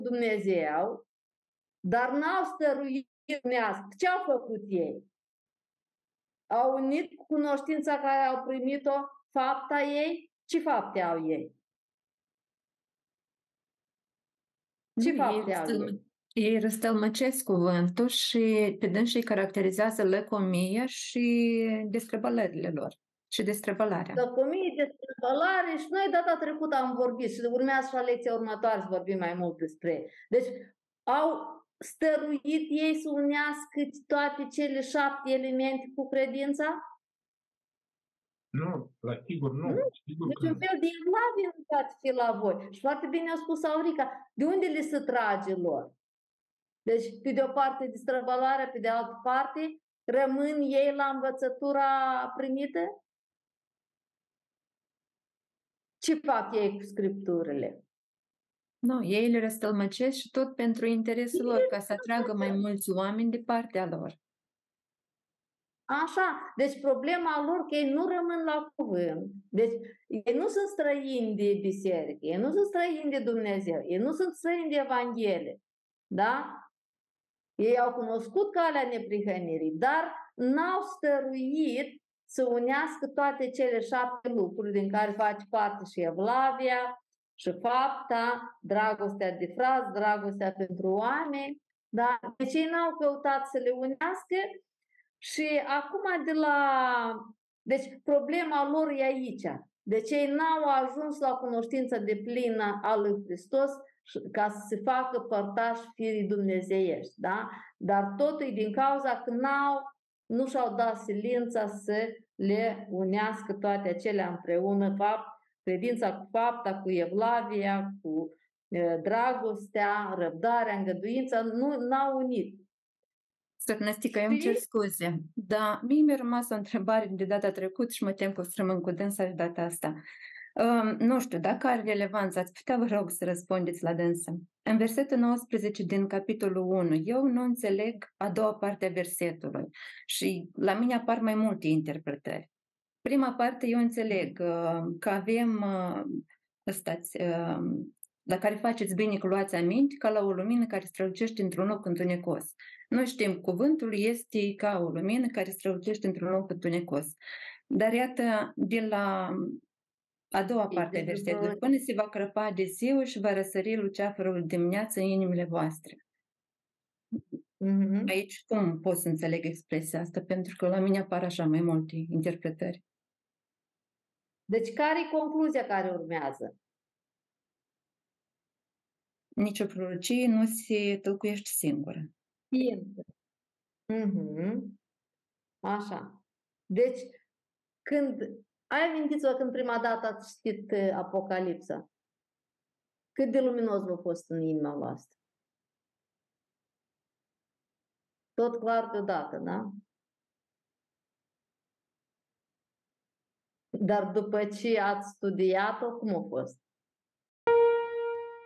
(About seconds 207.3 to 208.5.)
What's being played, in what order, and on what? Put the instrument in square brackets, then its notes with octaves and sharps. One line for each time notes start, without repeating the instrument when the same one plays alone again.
[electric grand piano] A#4